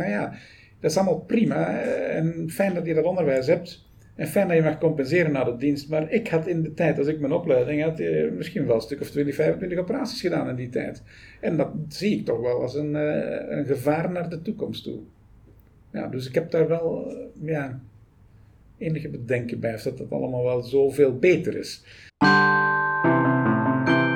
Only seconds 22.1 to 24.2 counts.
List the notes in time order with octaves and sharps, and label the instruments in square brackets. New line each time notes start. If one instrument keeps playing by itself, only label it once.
[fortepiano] D3 G3 [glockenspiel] A5 C6 G6
[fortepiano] C3 E3
C3
A2
C3
[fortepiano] C3 E3 [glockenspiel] G6 D7 G7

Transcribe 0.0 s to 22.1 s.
Nou ja, dat is allemaal prima. En fijn dat je dat onderwijs hebt. En fijn dat je mag compenseren na de dienst. Maar ik had in de tijd, als ik mijn opleiding had, eh, misschien wel een stuk of 20, 25 operaties gedaan in die tijd. En dat zie ik toch wel als een, eh, een gevaar naar de toekomst toe. Ja, dus ik heb daar wel eh, ja, enige bedenken bij, of dat het allemaal wel zoveel beter is.